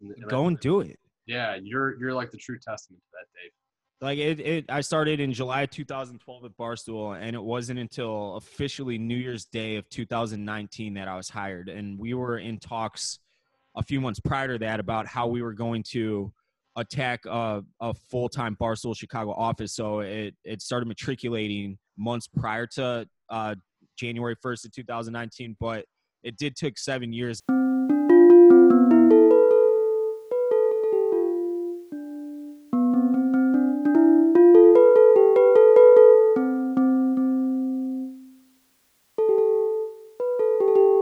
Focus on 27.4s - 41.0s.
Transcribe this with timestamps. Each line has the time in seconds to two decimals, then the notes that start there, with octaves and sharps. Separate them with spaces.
27.49 C4
27.90 D4
28.10 F4
28.30 F4
28.50 C4
28.70 B3
28.91 E4
29.11 A4
29.31 B4
29.51 A4
30.31 B4
30.51 A4
30.71 A4
30.84 A4
30.93 G4
31.12 F4
31.92 D4
32.73 B3
32.94 C4
33.14 C4
33.34 C4
33.54 D4
33.85 D4
33.95 E4
34.35 F4
34.55 A4
34.75 B4
34.96 A4
35.16 G4
35.36 B4
35.56 A4
35.76 B4
35.97 A4
36.36 C4
36.77 C4
37.17 C4
39.18 A4
39.29 G4
39.38 A4
40.20 B4
40.39 A4
40.60 G4
40.68 A4
40.75 G4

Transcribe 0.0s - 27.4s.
And, and Go I, and do it. Yeah, you're you're like the true testament to that, Dave like it, it i started in july 2012 at barstool and it wasn't until officially new year's day of 2019 that i was hired. And we were in talks a few months prior to that about how we were going to attack a, a full-time barstool chicago office. So it, it started matriculating months prior to uh, january 1st of 2019 but it did take seven years.